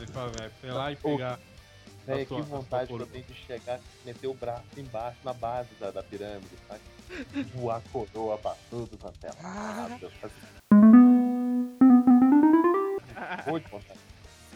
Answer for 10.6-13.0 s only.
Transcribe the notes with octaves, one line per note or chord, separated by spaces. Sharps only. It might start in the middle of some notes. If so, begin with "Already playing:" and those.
G#3
A3
B3
C4
B3
C4
B3
C4
D4
D#4
E4
F4
G4